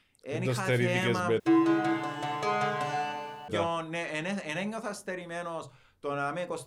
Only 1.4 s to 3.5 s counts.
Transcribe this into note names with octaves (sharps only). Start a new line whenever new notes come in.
D3 E4
G#3
D3
D4
D3
G#3
D3
D4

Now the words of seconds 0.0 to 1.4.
Δεν δεν το είχα στερήθηκες θέμα μετά.